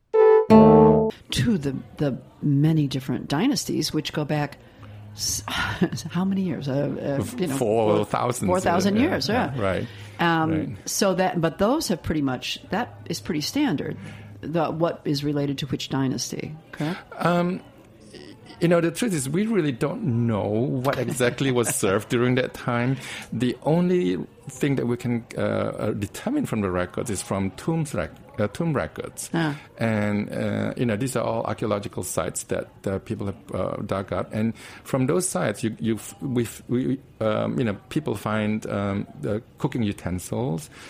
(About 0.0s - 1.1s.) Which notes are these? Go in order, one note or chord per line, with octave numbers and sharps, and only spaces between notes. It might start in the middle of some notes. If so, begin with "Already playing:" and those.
G4 A4 B4
D#2 A3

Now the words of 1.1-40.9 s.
to the the many different dynasties, which go back how many years? Uh, uh, you know, four thousand. Four thousand years. Yeah, yeah. Right. Um, right. So that, but those have pretty much that is pretty standard. The what is related to which dynasty? Correct. Um, you know, the truth is, we really don't know what exactly was served during that time. The only thing that we can uh, uh determine from the records is from tombs records uh, tomb records. Ah. And, uh, you know, these are all archaeological sites that uh, people have uh, dug up. And from those sites, you, you we, um, you know, people find um, the cooking utensils,